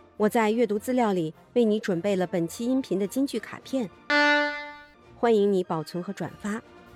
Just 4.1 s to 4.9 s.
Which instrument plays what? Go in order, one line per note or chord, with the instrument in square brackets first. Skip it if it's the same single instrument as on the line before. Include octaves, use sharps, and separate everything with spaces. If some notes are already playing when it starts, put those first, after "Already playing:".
Already playing: [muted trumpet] D4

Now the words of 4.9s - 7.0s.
欢迎你保存和转发。